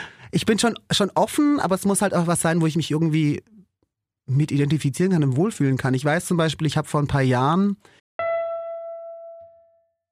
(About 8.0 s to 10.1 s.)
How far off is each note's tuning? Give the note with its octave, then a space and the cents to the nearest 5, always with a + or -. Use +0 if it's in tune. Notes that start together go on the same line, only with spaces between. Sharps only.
E5 +25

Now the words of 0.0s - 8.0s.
ich bin schon, schon offen, aber es muss halt auch was sein, wo ich mich irgendwie mit identifizieren kann und wohlfühlen kann. Ich weiß zum Beispiel, ich habe vor ein paar Jahren,